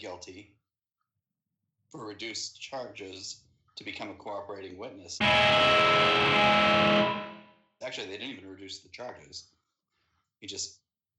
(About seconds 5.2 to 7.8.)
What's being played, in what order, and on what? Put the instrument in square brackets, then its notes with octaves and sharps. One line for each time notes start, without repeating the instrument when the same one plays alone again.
[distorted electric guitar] G#3 E4